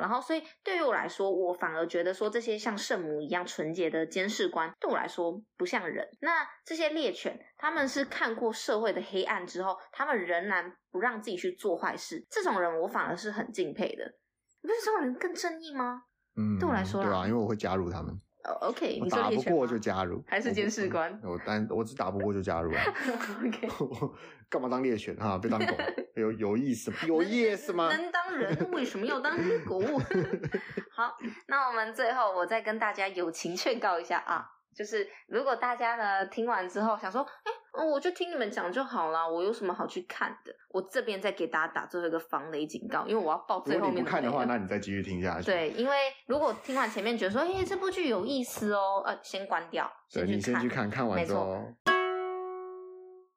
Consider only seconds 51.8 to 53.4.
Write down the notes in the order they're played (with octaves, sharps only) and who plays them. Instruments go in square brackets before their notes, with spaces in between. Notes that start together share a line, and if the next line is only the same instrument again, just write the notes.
[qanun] F#4 E5 F#5 [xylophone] C#6 G#6